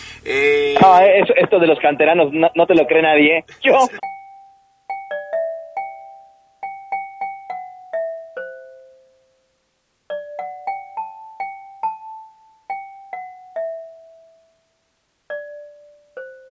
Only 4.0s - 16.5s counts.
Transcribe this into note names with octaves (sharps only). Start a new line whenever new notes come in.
G5
G5
D5
E5
G5
G5
G5
G5
F#5
E5
C5
D5
F#5
G5
A5
G5
A5
G5
F#5
E5
D5
C5